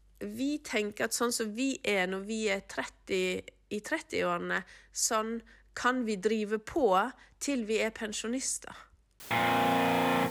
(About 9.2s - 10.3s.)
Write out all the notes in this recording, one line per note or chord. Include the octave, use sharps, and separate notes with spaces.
F2 A#2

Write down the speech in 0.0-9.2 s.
vi tenker at sånn som vi er når vi er 30, i 30-årene, sånn kan vi drive på til vi er pensjonister.